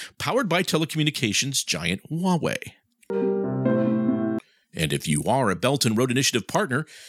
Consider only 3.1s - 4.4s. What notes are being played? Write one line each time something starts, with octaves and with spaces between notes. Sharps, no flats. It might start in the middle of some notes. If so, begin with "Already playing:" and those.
Already playing: G3 A#4
G3
C3
A2 C5
A2
A2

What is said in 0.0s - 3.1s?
powered by telecommunications giant Huawei.